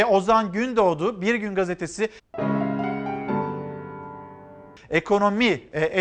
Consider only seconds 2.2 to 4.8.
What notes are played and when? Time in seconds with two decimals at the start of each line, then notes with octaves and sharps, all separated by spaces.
2.34 E5
2.38 C#2 C#3 E3 G#3 C#4 D#5
2.55 E5
2.60 F5
2.79 F5
2.84 F#5
3.06 G5
3.28 G2 D3 F#3 B3 A5